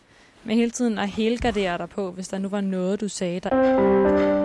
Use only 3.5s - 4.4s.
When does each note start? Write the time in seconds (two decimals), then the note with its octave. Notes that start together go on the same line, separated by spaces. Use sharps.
3.51 C4
3.78 G3
4.05 D4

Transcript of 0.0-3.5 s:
med hele tiden at helgardere dig på, hvis der nu var noget, du sagde, der